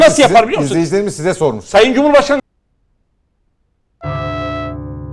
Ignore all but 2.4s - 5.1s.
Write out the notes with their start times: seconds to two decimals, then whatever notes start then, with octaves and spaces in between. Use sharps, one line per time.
4.03 D2 G#2 C3 E5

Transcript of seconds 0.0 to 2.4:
nasıl yapar biliyor musun? İzleyicilerimiz size sormuş. Sayın Cumhurbaşkanı